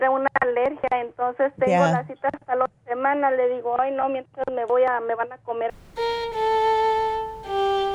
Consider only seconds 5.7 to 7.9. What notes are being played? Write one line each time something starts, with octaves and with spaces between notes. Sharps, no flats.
A#4
A4
G4